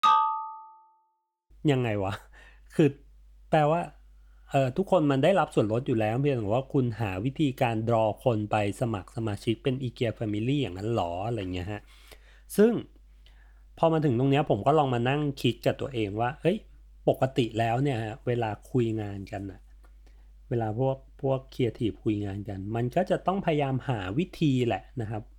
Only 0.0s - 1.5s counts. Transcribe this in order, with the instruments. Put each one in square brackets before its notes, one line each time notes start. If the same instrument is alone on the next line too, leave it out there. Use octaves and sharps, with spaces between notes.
[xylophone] A5 D6 D#6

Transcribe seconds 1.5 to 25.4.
ยังไงวะคือแปลว่า เออทุกคนมันได้รับส่วนลดอยู่แล้วเพียงแต่ว่าคุณหาวิธีการ draw คนไปสมัครสมาชิกเป็น IKEA Family อย่างนั้นหรออะไรเงี้ยฮะ ซึ่งพอมาถึงตรงนี้ผมก็ลองมานั่งคิดกับตัวเองว่าเฮ้ยปกติแล้วเนี่ยฮะเวลาคุยงานกันอะเวลาพวกพวกครีเอทีฟคุยงานกัน มันก็จะต้องพยายามหาวิธีแหละนะครับ